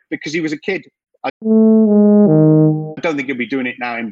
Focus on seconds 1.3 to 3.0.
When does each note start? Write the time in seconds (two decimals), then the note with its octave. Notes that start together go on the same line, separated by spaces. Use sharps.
1.44 A3
1.86 G#3
2.27 D#3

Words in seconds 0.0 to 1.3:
because he was a kid. I